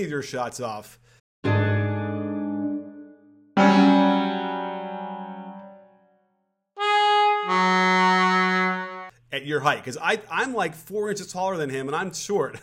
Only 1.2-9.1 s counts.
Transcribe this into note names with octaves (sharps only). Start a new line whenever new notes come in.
G#2 D4 G#4 A4 D5 D#5
F#3 G3 C#4
G#4
F#3